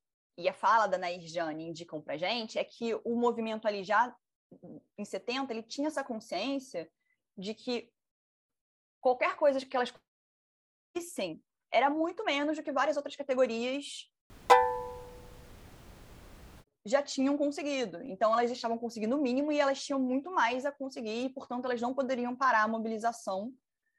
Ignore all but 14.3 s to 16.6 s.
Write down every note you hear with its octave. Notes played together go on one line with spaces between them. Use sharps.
B4 G5 A5